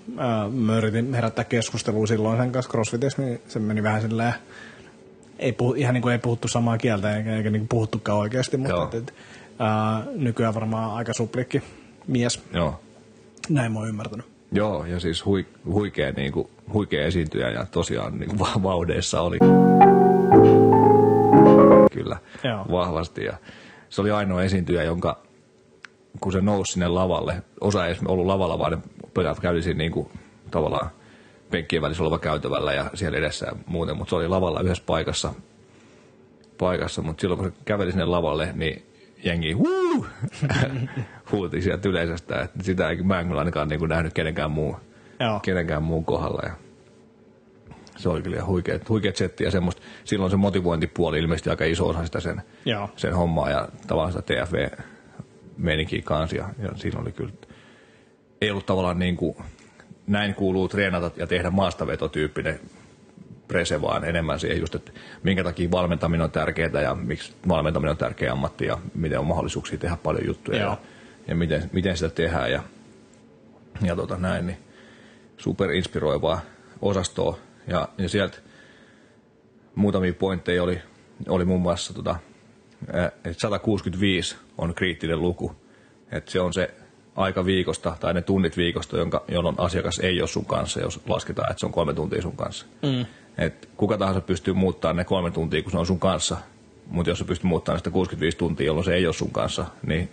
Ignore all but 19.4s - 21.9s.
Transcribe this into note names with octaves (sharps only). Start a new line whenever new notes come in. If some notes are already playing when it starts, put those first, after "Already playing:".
Already playing: C#3 F#3 A#3 F#4 F#5
G4 G5
A2 E3 A3 C4 G4 G5
A5
G#4 G#5
C#3 E3 G#3 G#4 G#5
C5 C6
C#5 C#6
C5 C6